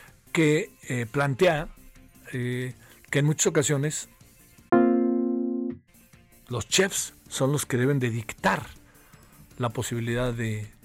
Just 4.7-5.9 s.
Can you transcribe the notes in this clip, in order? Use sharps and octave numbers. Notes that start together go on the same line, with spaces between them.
A#3 C4 F4